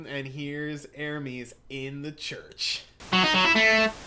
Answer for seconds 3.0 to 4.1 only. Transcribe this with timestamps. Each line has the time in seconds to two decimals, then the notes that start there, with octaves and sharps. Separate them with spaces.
3.13 F#3
3.23 D#4
3.34 F#3
3.45 E4
3.55 A3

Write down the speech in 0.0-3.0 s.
And here's Hermes in the church.